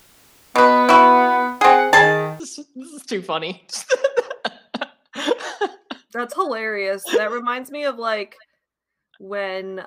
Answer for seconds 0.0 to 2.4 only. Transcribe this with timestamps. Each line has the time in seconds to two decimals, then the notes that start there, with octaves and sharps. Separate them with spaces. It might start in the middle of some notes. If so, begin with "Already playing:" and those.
0.56 B2 B3 B4
0.89 E4 F#4
1.61 C4 G#4 F#5
1.93 D#3 G#4 A5